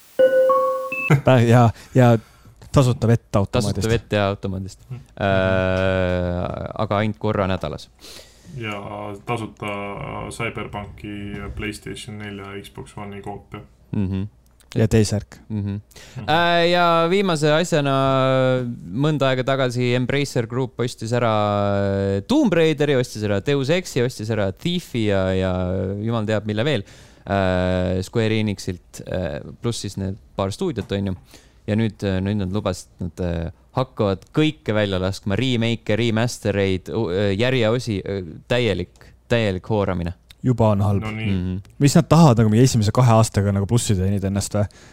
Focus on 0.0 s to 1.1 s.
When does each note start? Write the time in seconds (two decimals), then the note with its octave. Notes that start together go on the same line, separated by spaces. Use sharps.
0.19 C5
0.49 C#6
0.92 E7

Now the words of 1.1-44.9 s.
ja, ja tasuta vett automaadist. tasuta vett ja automaadist mm. äh,. aga ainult korra nädalas ja tasuta CyberPunki Playstation nelja Xbox One'i koopia mm. -hmm ja T-särk mm. -hmm. ja viimase asjana mõnda aega tagasi Embracer Group ostis ära äh, Tomb Raideri, ostis ära Deus Exi, ostis ära Thiefi ja, ja jumal teab, mille veel äh,. Square Enixilt äh, pluss siis need paar stuudiot, onju. ja nüüd, nüüd nad lubasid, et nad hakkavad kõike välja laskma, remake'e, remaster eid, järjeosi, täielik, täielik hooramine juba on halb no mm., -hmm. mis nad tahavad nagu mingi esimese kahe aastaga nagu plussi teenida ennast või?